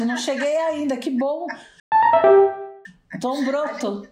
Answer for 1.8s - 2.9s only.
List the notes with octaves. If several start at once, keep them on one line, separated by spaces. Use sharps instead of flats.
A5
A#5
E5
G4